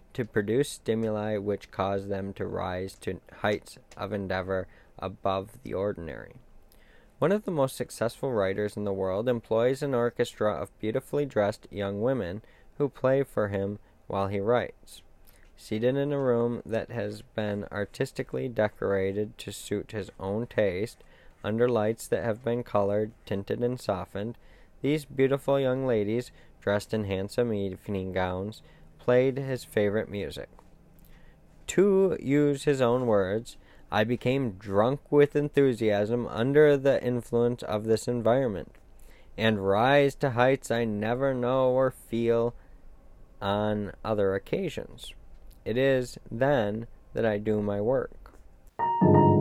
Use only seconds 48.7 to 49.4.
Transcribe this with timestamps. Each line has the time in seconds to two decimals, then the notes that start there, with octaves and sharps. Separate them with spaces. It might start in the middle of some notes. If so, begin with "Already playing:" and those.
48.79 A#5
49.01 G#1 G2 D3 F3 G#3 A5
49.14 A#5